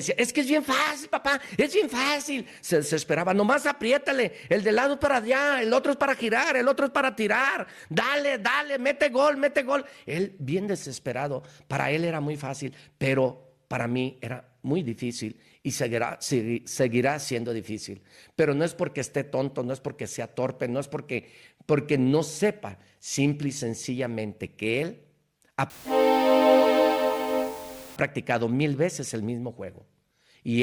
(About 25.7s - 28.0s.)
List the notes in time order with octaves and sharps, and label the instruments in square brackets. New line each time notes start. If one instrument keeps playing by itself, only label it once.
[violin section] C4 D#4 A4